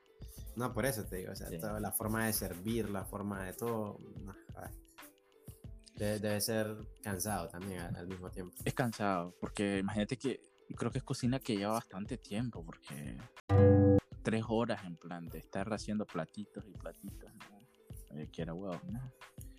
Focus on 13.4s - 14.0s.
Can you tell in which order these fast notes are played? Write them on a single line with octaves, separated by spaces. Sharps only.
G2 B2 G#3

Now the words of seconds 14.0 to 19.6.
tres horas en plan de estar haciendo platitos y platitos, ¿no? Eh, que era huevo, ¿no?